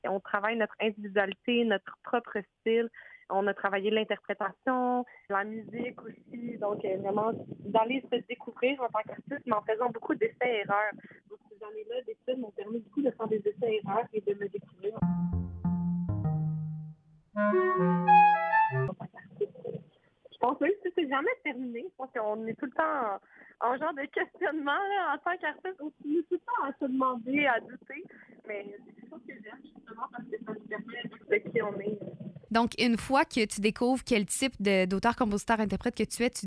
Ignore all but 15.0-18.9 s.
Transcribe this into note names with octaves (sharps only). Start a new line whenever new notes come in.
F3
F2
F3
G#2
D#3
G#3
F#4
F3
G#5
E5
A5
C3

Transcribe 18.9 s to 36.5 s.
en tant qu'artiste. Je pense même que c'est jamais terminé. Je pense qu'on est tout le temps en, genre de questionnement en tant qu'artiste. On continue tout le temps à se demander, à douter. Donc, une fois que tu découvres quel type d'auteur, compositeur, interprète que tu es, tu